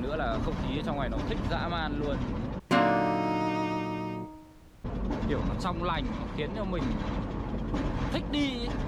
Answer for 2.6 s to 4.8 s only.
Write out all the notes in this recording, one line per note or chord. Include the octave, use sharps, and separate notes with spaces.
A#2 D3 F#3 A#3 C4 D#4